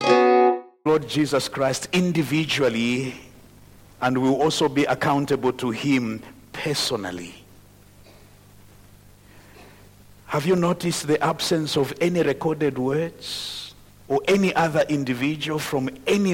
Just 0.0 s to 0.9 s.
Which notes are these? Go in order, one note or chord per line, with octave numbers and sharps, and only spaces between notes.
B3 C#4 F#4 G#4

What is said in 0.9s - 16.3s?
Lord Jesus Christ individually and we will also be accountable to him personally. Have you noticed the absence of any recorded words or any other individual from any